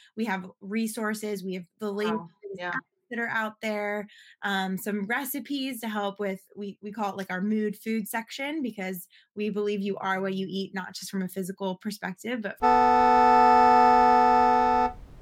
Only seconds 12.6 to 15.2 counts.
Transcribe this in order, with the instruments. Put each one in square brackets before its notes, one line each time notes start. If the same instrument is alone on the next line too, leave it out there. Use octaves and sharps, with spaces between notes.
[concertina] B3 A4